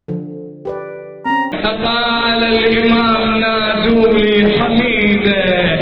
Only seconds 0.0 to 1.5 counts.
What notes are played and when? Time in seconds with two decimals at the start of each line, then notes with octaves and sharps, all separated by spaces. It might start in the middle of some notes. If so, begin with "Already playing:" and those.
0.08 D3 F3
0.65 G4 B4 D5
1.25 C4 C#4 A#5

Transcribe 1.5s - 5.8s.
قال الإمام نادوا لي حميدة